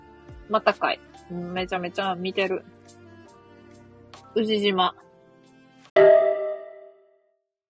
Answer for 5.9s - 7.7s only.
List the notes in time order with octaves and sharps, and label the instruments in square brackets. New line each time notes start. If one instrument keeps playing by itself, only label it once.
[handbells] G4 D#5 E5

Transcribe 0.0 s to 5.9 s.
またかい。めちゃめちゃ見てる。牛島。